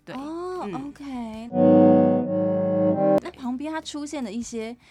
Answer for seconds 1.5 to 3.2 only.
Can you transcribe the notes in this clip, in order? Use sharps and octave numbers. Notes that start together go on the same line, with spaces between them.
G#2 D#3 F#3 B3
G#2 D#3 F#3
D#3 G3 C4